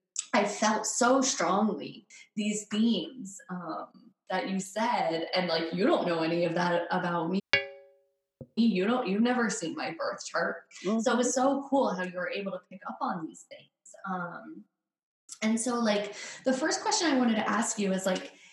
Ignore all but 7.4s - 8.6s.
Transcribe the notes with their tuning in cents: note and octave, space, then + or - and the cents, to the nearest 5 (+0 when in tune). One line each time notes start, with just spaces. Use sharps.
G4 +25 C#5 +10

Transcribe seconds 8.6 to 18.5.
You don't. You've never seen my birth chart, mm-hmm. so it was so cool how you were able to pick up on these things. Um, and so, like the first question I wanted to ask you is like